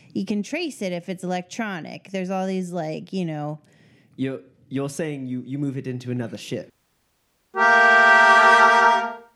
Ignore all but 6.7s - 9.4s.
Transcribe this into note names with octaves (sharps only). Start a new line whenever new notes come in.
A3 A#3 G4 A#4